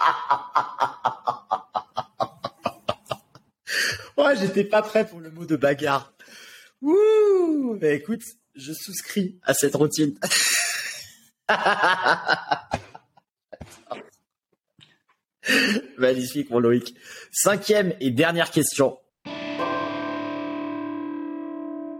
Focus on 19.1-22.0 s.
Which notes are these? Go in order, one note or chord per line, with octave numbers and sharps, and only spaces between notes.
D4 E4
C5 C#6 D6